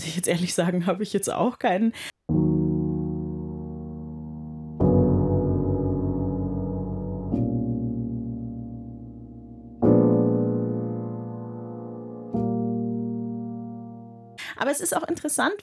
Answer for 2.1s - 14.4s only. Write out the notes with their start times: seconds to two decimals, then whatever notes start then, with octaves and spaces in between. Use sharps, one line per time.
2.29 D#2 D#3 F#3
4.80 G1 F#2 C#3 F#3 B3
7.31 B1 A#2 G3 A#3 C#4
9.82 A#2 F3 G#3 B3 D4
12.33 A#2 G3 A#3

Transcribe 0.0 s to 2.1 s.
ich jetzt ehrlich sagen, habe ich jetzt auch keinen.